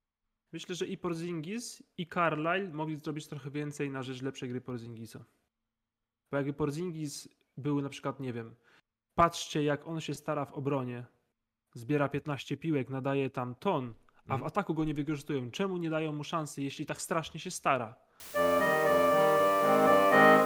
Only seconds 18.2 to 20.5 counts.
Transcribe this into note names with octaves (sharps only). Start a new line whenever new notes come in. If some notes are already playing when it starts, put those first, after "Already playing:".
F2 D5
D#3 G3 D#5
F2 D5
D#3 G3
G2
D#3 G#3 C4
G2 D5
D#3 G#3 C4 D#5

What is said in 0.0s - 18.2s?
Myślę, że i Porzingis, i Carlisle mogli zrobić trochę więcej na rzecz lepszej gry Porzingisa. Bo jakby Porzingis był na przykład, nie wiem, patrzcie jak on się stara w obronie, zbiera 15 piłek, nadaje tam ton, a w mhm. ataku go nie wykorzystują. Czemu nie dają mu szansy, jeśli tak strasznie się stara?